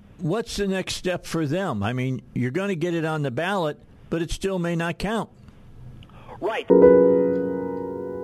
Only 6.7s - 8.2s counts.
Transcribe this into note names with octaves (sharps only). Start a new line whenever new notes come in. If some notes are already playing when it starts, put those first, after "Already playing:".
Already playing: F#3 C#4 F4 G#4 A#4 B4
B4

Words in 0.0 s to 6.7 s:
what's the next step for them? I mean, you're going to get it on the ballot, but it still may not count. Right.